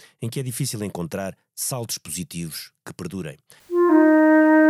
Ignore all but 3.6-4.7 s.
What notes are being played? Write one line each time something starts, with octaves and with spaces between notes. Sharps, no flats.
F4
D#4